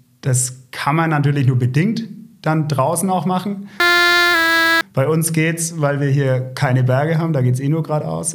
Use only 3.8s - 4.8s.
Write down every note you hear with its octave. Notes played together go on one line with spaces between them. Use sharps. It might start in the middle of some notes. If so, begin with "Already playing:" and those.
Already playing: F4
E4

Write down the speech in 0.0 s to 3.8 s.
das kann man natürlich nur bedingt dann draußen auch machen.